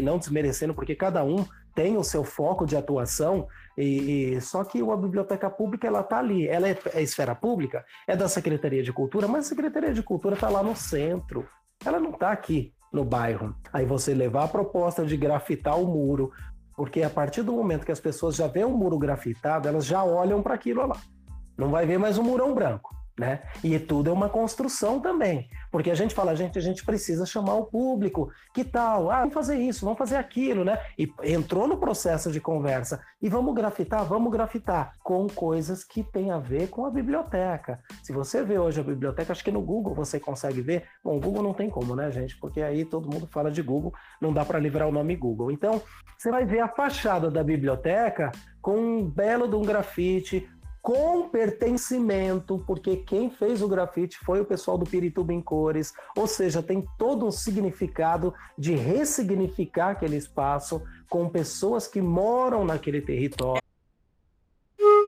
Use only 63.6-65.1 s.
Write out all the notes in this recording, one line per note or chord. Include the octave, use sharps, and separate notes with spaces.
G#4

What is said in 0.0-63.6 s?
e não desmerecendo, porque cada um tem o seu foco de atuação, e, e só que a biblioteca pública ela está ali, ela é, é esfera pública, é da Secretaria de Cultura, mas a Secretaria de Cultura está lá no centro, ela não está aqui no bairro. Aí você levar a proposta de grafitar o muro, porque a partir do momento que as pessoas já veem um muro grafitado, elas já olham para aquilo lá. Não vai ver mais um murão branco né? E tudo é uma construção também, porque a gente fala, gente, a gente precisa chamar o público, que tal? Ah, vamos fazer isso, vamos fazer aquilo, né? E entrou no processo de conversa e vamos grafitar, vamos grafitar com coisas que têm a ver com a biblioteca. Se você vê hoje a biblioteca, acho que no Google você consegue ver. Bom, o Google não tem como, né, gente? Porque aí todo mundo fala de Google, não dá para livrar o nome Google. Então, você vai ver a fachada da biblioteca com um belo de um grafite, com pertencimento, porque quem fez o grafite foi o pessoal do Pirituba em Cores, ou seja, tem todo um significado de ressignificar aquele espaço com pessoas que moram naquele território.